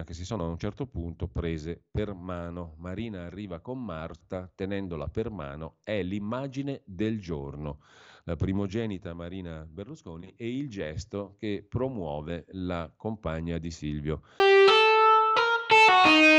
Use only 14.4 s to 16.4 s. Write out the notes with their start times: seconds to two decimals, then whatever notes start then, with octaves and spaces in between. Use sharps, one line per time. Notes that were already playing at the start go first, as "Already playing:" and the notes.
Already playing: G4
14.68 A4
15.37 A#4
15.71 A4
15.88 F#4
16.05 D#4